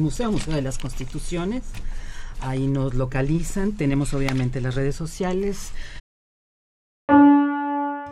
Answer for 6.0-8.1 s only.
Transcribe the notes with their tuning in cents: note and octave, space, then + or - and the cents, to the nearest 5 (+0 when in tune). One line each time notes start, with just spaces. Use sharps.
D4 -45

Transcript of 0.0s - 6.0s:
museo, Museo de las Constituciones. Ahí nos localizan. Tenemos obviamente las redes sociales